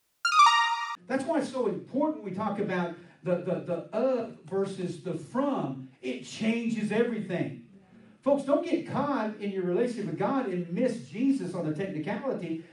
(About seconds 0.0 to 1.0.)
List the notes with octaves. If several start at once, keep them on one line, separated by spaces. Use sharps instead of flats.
F6
D#6
D6
A#5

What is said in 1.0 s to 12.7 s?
That's why it's so important we talk about the, the, the of versus the from. It changes everything. Folks, don't get caught in your relationship with God and miss Jesus on the technicality